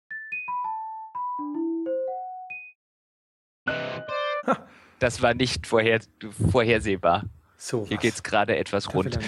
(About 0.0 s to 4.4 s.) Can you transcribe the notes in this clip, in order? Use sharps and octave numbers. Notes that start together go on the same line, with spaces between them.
A6
D#7
B5
A5
B5
D4
E4
C5
F#5
D#7
C3 E3 D#5 F#6
C5 D5